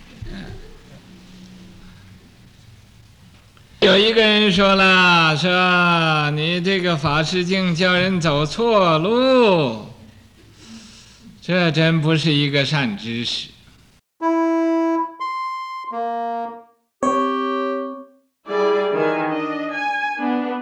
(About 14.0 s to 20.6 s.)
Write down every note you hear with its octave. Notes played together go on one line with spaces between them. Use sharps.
E4
C6
A#3
C4 G4 C#5
G3 E4 G#4 D5
D#3 E3 G#5
D4 D#5
G#5
B3 D4